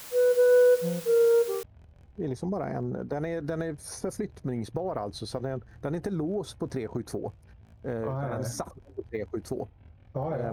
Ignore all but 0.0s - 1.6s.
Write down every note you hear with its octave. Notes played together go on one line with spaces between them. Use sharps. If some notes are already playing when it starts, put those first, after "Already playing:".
B4
B4
F3
A#4
G4